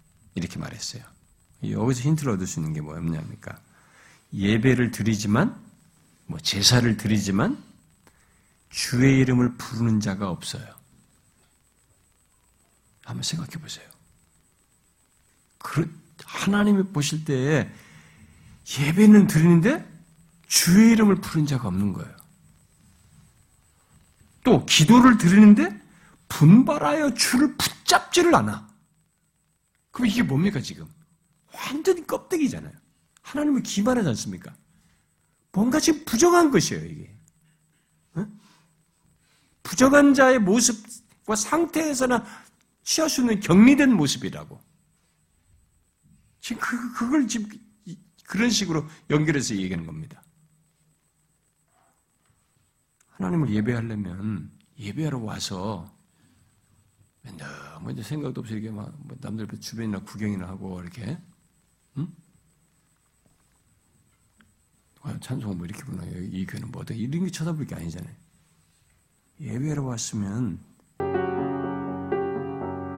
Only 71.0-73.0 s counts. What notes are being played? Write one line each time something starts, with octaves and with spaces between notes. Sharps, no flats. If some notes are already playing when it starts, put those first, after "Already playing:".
Already playing: F#2 C#3 G4 G#4
F#3 F#4
C#3
F#3
F#2
C#3 G4
C#3
F#2